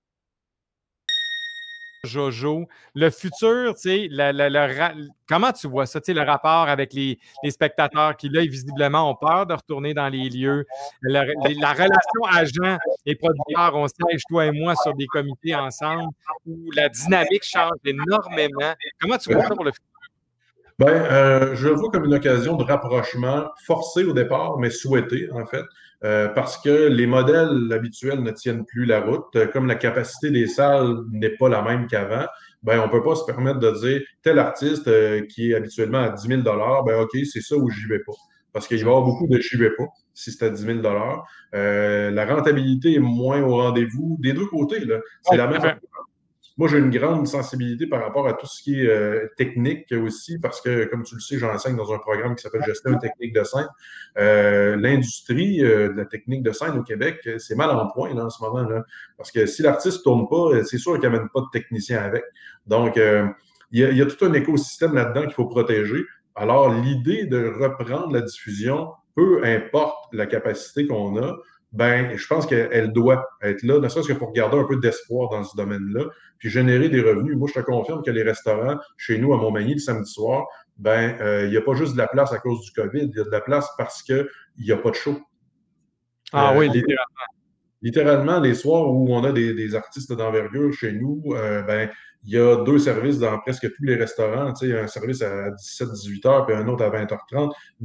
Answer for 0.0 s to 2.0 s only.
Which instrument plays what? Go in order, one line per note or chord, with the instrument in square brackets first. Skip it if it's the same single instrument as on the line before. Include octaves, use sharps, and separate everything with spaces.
[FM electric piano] A#6